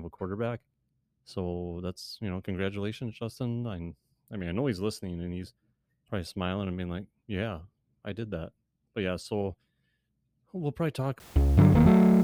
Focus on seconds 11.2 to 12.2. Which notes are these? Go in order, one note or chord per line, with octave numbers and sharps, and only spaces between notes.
C#2
G2 D3 E3 F#3
F1 E2 D#3 A#3
F#3 A3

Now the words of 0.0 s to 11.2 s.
of a quarterback. So that's, you know, congratulations, Justin. I, I mean, I know he's listening and he's probably smiling and being like, yeah, I did that. But yeah, so we'll probably talk